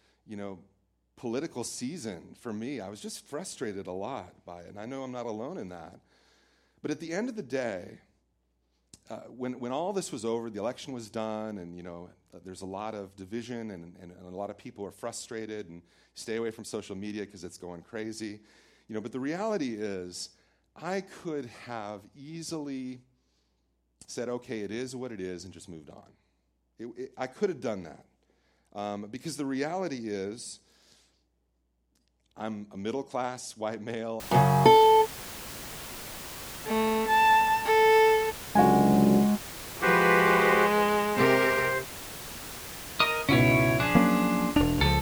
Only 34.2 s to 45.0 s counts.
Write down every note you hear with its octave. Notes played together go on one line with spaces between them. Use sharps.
F#2 C#3
A4
A3
A5
A4
C#2 D3 F#3 G#3 F#4 G#5
F3 G#3 F#4 G4 B4 C5
C3 G4 A#4 C5
A#4 D#5 D#6
C#2 G#2 B2 C#4 E4 C#5
F3 D4 G#4 F#6
F#3 A#3 C#4
E1 D4 F7
C#2 F3 A4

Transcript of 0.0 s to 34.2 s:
you know, political season for me. I was just frustrated a lot by it. And I know I'm not alone in that. But at the end of the day, uh, when, when all this was over, the election was done, and you know, there's a lot of division, and, and, and a lot of people are frustrated, and stay away from social media because it's going crazy. You know, but the reality is, I could have easily said, okay, it is what it is, and just moved on. It, it, I could have done that. Um, because the reality is, I'm a middle class white male.